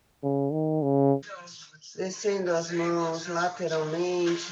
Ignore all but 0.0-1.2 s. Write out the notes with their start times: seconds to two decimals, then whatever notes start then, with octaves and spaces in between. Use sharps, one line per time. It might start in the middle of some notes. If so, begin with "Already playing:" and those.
0.23 C#3
0.52 D#3
0.82 C#3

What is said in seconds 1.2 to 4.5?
descendo as mãos lateralmente,